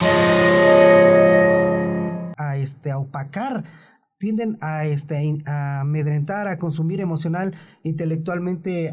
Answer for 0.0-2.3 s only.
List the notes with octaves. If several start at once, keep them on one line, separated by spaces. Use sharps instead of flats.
F3 G#3 C#5 D#5